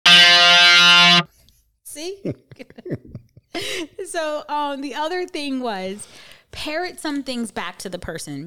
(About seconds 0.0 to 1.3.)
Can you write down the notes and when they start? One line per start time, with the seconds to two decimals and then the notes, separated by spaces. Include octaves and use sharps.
0.07 F3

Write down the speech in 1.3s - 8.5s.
See? so um the other thing was parrot some things back to the person.